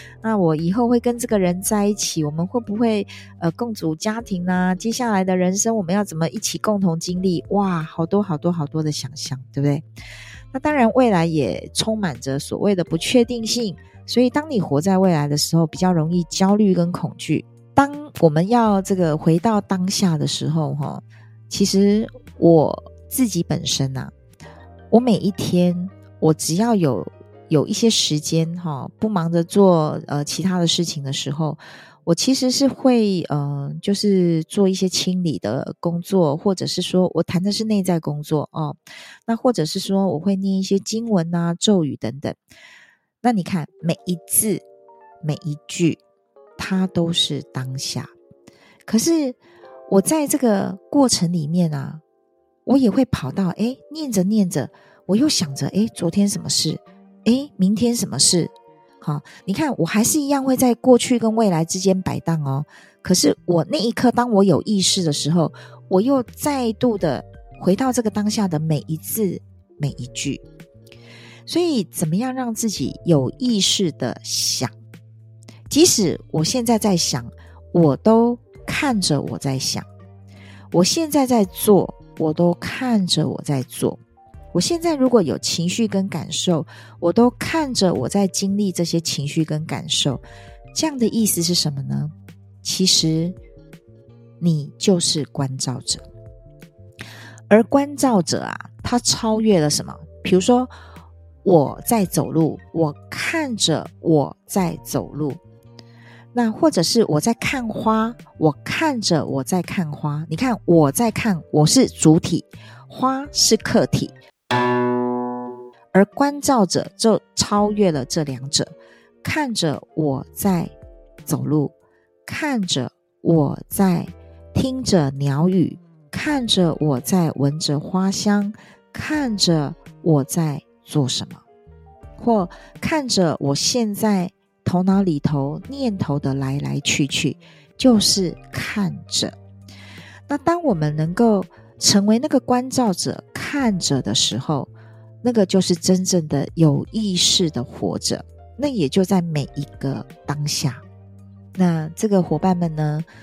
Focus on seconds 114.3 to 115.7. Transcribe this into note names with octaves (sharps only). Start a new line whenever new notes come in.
B2